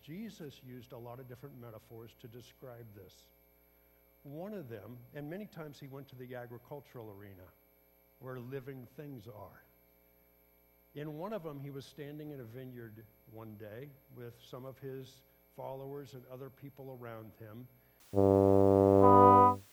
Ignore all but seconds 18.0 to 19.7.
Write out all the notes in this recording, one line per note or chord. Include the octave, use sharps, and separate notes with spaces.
G2
B3